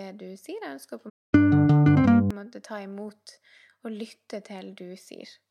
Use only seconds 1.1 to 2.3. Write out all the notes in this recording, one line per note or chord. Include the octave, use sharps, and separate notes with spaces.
G2 D4
D3
D3
G2 D4
C4
G2 A#3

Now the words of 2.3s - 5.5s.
en måte ta imot og lytte til det du sier.